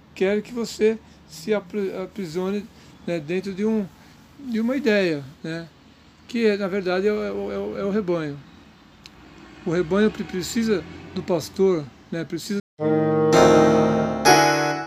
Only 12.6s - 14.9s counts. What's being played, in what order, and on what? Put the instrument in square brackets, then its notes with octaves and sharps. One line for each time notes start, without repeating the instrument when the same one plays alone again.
[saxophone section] A2 D#3
[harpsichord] D2 C4 [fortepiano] F3 D#4
[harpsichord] D3 G#4 A#4 [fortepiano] E4 F#4 G#5